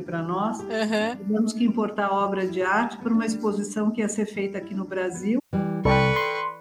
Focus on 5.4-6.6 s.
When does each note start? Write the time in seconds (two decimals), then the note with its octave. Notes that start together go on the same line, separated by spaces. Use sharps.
5.53 E3 G3
5.85 C2 A4 B4 D5 G5 C#6
6.16 C6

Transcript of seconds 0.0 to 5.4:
para nós, uhum. tivemos que importar obras de arte para uma exposição que ia ser feita aqui no Brasil,